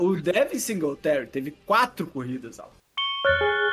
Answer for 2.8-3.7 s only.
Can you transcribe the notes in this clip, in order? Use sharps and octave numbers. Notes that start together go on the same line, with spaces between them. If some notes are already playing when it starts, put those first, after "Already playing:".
C#6 C#7 G7
E2 C#5 F6 F#6 A6
G#4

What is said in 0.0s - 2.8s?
O Devin Singletary teve quatro corridas, Al.